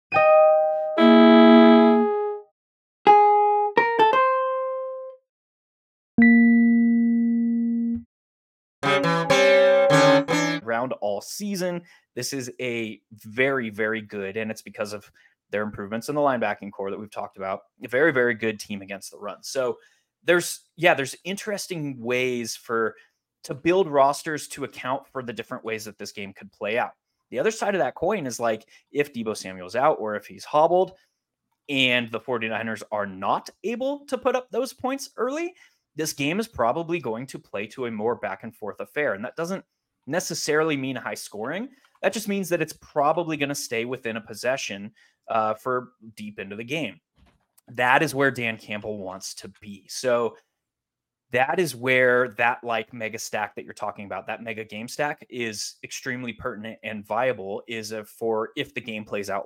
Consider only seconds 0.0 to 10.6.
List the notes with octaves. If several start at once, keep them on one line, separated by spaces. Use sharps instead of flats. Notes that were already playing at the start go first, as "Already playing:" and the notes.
D#5 G5 D#7
A#3 E4 G#4
G#4
A#4
A4
C5
A#3 B6
C#3 G3
E3
G3 C4 C#5
D3 D#3 C#4
E3 B3 D4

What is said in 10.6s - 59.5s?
ground all season. This is a very, very good, and it's because of their improvements in the linebacking core that we've talked about. A very, very good team against the run. So there's, yeah, there's interesting ways for to build rosters to account for the different ways that this game could play out. The other side of that coin is like if Deebo Samuel's out or if he's hobbled, and the 49ers are not able to put up those points early, this game is probably going to play to a more back and forth affair. And that doesn't necessarily mean high scoring. That just means that it's probably going to stay within a possession uh, for deep into the game. That is where Dan Campbell wants to be. So that is where that like mega stack that you're talking about, that mega game stack is extremely pertinent and viable. Is a, for if the game plays out